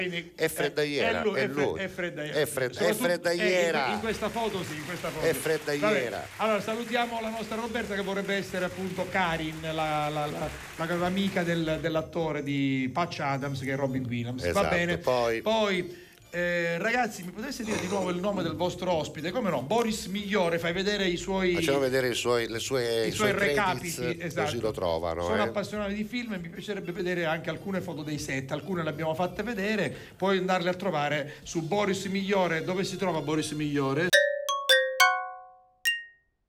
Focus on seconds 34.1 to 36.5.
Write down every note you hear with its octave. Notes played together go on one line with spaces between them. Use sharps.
C#5 D5 G6 A6 A#6
C#6
C5 G6 G#6 A#6
F#5 C6 C#6 F#6 G6 C#7
A#6 F7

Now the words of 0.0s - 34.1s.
Eh, quindi- è Freddaiera, è lui, è lui. è Freddaiera. È Fred- è Soprattutto- Freddaiera. eh, in, questa foto sì, in questa foto. È. Vabbè, Allora salutiamo la nostra Roberta che vorrebbe essere appunto Karin, la, la- la- la- l'amica del- dell'attore di Patch Adams che è Robin Williams. Va Esatto, bene. poi- eh, ragazzi, mi poteste dire di nuovo il nome del vostro ospite? Come no? Boris Migliore, fai vedere i suoi. Facciamo vedere i suoi, le sue, i i suoi suoi recapiti, credits, esatto. così lo trovano. Sono eh. appassionato di film e mi piacerebbe vedere anche alcune foto dei set, alcune le abbiamo fatte vedere, poi andarle a trovare su Boris Migliore. Dove si trova Boris Migliore?